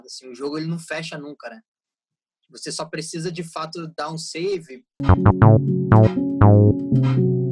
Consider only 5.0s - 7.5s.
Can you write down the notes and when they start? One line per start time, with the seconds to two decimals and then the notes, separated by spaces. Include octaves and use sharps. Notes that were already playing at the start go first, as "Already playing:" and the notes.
Already playing: C#3 C#4
5.09 F#2
5.17 F#3
5.26 G#2
5.42 A2 C#3
5.67 F#3
5.91 A2 F#3
6.16 C#4
6.41 G#2 F#3
6.67 C#4
6.92 C3
7.16 F#3